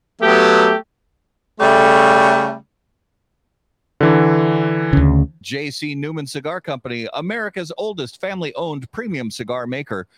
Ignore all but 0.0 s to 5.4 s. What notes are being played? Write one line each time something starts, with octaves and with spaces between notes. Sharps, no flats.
F#3 A3 B3 G4
C#3 G3 A3
D3 E3
D2 C#3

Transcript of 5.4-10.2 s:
JC Newman Cigar Company, America's oldest family owned premium cigar maker,